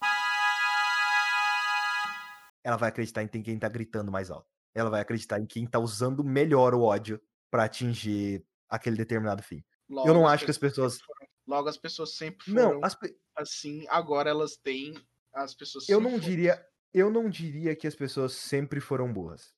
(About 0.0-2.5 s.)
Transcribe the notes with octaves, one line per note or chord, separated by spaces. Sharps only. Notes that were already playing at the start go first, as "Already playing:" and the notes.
G#5 B5 D#6 F6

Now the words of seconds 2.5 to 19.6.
Ela vai acreditar em quem tá gritando mais alto. Ela vai acreditar em quem tá usando melhor o ódio para atingir aquele determinado fim. Logo, eu não acho que as pessoas. Foram, logo, as pessoas sempre foram não, as... assim, agora elas têm. As pessoas Eu não foram... diria. Eu não diria que as pessoas sempre foram burras.